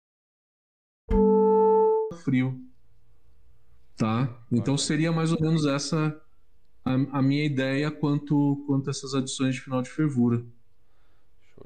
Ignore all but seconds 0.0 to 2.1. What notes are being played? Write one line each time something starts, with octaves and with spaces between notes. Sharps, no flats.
G3 B3 A4